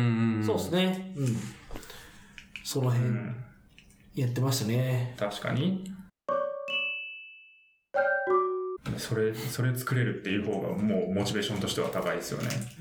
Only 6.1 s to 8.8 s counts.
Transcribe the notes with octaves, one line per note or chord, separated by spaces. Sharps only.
C#5 D5 C#6 D6
E7 F#7
C#5 D5 G5 F6 G6
F#4 D6